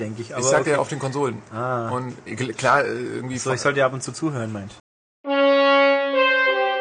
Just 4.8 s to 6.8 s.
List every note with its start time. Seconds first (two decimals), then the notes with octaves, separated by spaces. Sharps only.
5.27 C#4
6.14 C5
6.48 G4